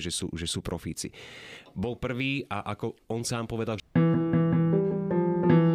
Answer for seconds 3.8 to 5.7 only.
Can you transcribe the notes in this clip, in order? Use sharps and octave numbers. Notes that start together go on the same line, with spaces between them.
E3
E3
E3
E3
G3
G3
F3
F3
E3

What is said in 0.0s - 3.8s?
že sú, že sú profíci. Bol prvý a ako on sám povedal,